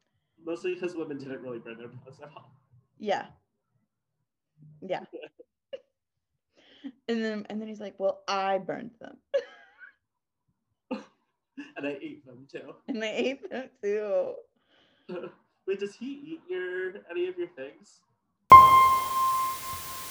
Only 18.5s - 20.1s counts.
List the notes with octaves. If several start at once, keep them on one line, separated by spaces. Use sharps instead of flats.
C6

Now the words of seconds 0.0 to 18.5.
Mostly because women didn't really burn their bras at all. yeah. Yeah. and then and then he's like, Well, I burned them. And I ate them too. and I ate them too. Wait, does he eat your any of your things?